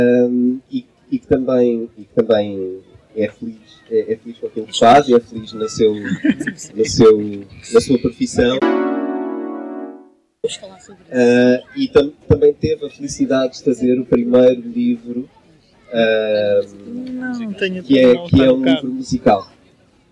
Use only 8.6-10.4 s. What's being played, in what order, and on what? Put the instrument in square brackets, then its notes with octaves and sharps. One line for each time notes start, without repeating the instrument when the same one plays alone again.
[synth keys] A#3 C#4 D4 E4 F#4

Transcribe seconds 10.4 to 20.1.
Uh, e tam, também teve a felicidade de fazer o primeiro livro uh, Que, é, que é um livro musical.